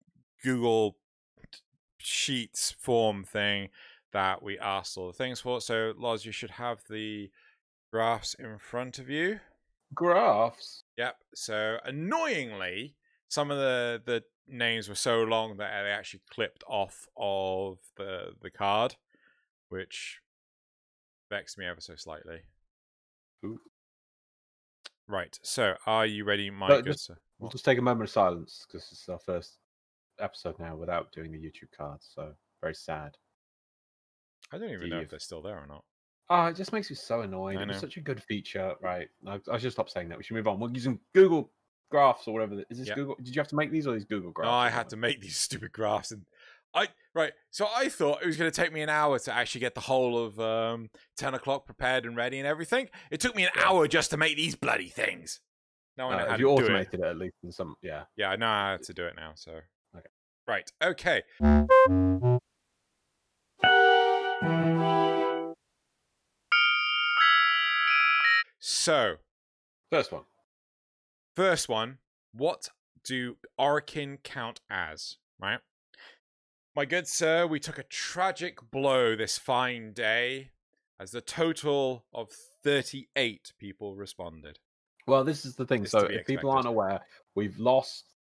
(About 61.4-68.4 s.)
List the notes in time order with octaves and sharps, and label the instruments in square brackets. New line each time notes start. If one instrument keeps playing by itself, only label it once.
[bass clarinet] D2
C5
F#2
B2
[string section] G4 A#4 [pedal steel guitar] F#5
[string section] E3
E4 G4 B4
[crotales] D#6 F6 C#7 D7
D#6 E6 G6 G#6 B6
D7 D#7
E6 A#6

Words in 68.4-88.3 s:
So First one. first one, what do Orokin count as? Right, my good sir, we took a tragic blow this fine day, as the total of thirty-eight people responded. Well, this is the thing. It's so to be if people aren't aware, we've lost